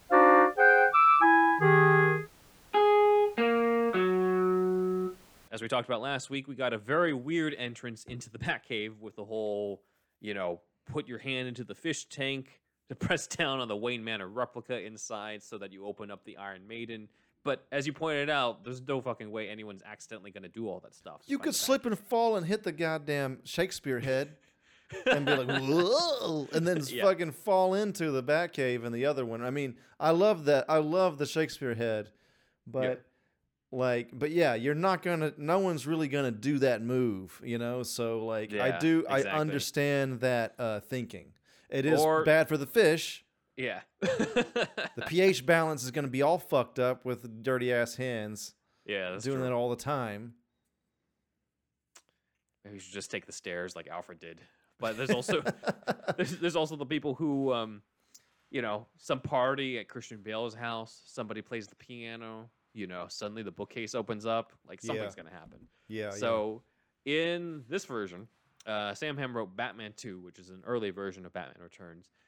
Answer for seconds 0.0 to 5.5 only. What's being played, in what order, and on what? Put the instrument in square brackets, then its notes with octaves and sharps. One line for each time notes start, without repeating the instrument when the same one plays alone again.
[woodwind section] D4 D#4 F#4 C5 D5 F5
G#4 C5 F#5 G5
D6 E6
E4 G#5
D#3 G4 G#4
[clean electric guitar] G#4
A#3
F#3